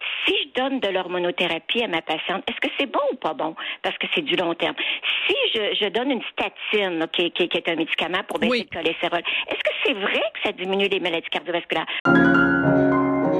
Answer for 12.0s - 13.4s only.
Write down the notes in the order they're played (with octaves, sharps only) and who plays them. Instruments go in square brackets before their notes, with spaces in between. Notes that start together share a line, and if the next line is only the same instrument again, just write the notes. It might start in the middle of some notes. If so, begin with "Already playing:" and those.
[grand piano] D#2 C#3 F3 F6
G#6
F#6
F6
C#2 C#3 F#3
C6
D#3 F#3